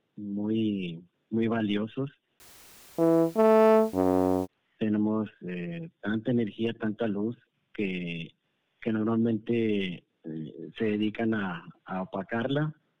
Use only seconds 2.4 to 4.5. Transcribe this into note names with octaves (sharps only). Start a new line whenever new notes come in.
E3
A3
F#2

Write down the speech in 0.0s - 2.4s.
muy, muy valiosos.